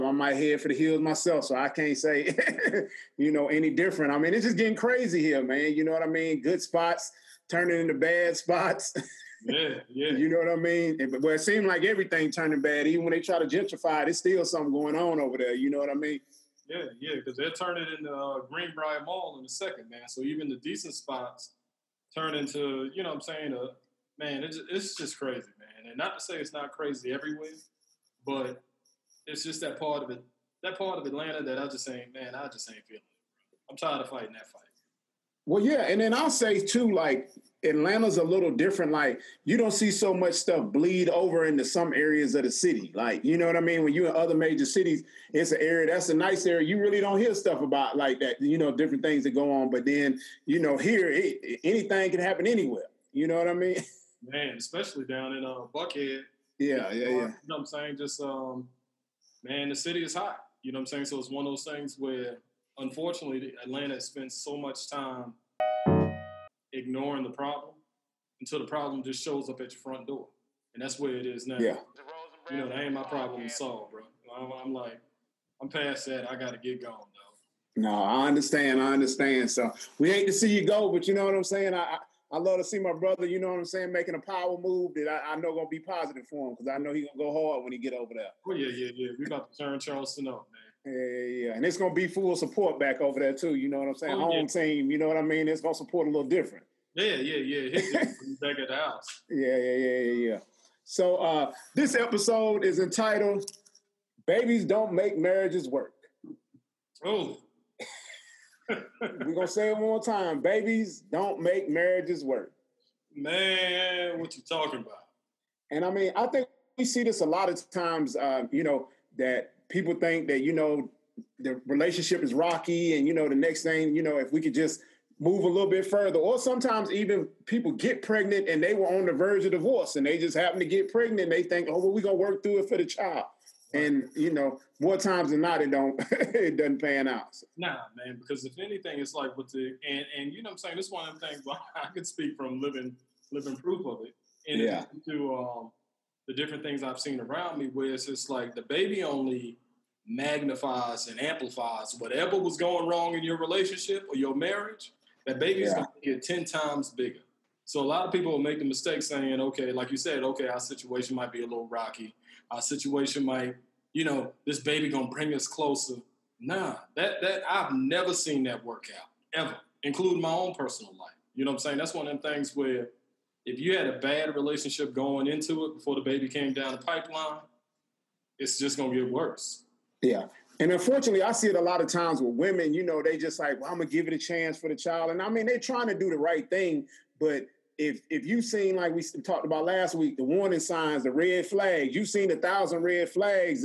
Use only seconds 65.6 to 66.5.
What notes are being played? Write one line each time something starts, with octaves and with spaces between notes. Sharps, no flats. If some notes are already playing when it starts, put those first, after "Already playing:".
Already playing: D#5 F#5
F#2 D#3 A3